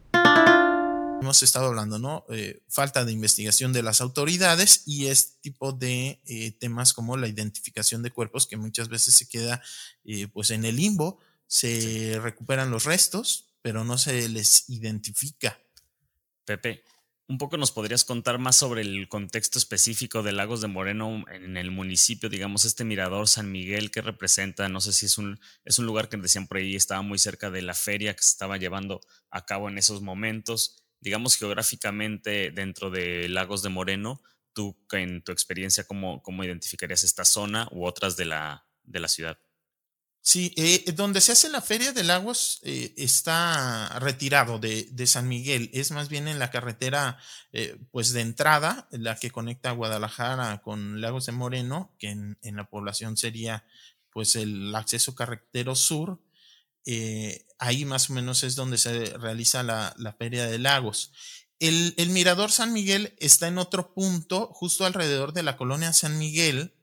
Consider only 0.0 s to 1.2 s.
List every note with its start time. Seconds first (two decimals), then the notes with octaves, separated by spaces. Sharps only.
0.14 F4
0.25 D4
0.36 E4
0.46 F4